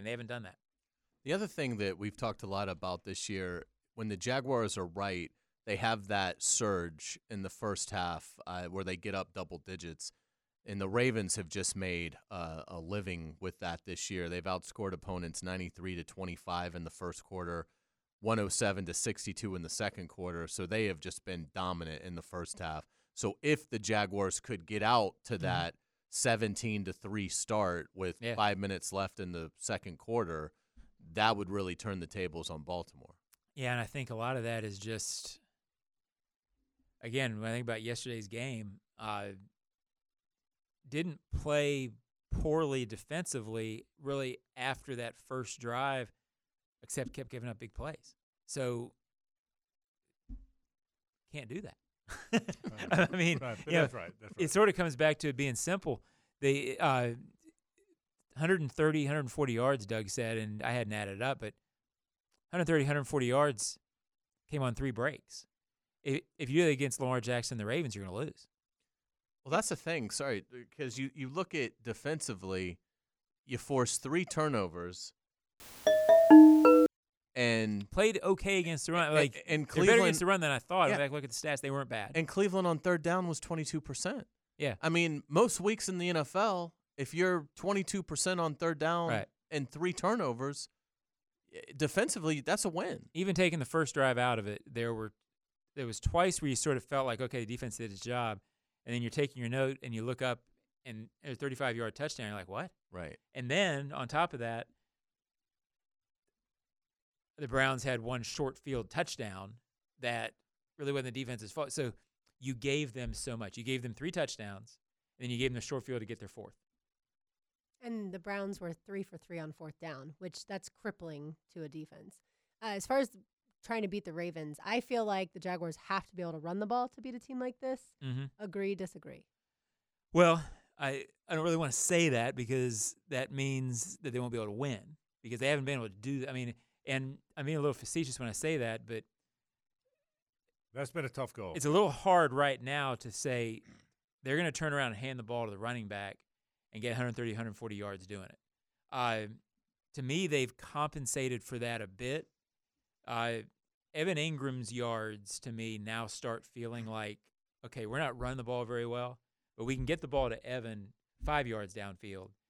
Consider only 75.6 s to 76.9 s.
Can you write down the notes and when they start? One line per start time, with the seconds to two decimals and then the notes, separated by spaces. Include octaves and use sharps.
75.87 D#5
76.09 E5
76.31 D#4
76.65 B4